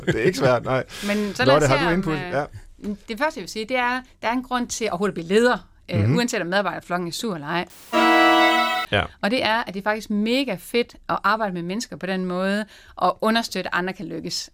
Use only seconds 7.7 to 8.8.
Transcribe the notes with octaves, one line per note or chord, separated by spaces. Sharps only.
A#3 D#4 E4 E5 F#5 B5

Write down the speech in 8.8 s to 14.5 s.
Ja. Og det er, at det er faktisk mega fedt at arbejde med mennesker på den måde, og understøtte, at andre kan lykkes.